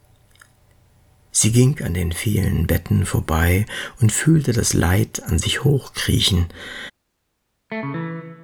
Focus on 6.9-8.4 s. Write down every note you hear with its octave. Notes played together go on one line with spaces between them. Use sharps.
A3
C#3
E3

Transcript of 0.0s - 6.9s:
Sie ging an den vielen Betten vorbei und fühlte das Leid an sich hochkriechen.